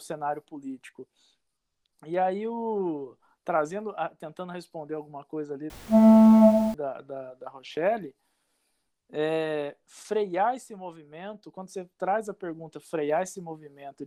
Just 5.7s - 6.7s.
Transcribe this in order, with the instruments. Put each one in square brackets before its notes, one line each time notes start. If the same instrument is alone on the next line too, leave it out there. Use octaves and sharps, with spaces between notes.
[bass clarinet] A3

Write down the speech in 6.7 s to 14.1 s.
da, da, da Rochelle, é, frear esse movimento, quando você traz a pergunta, frear esse movimento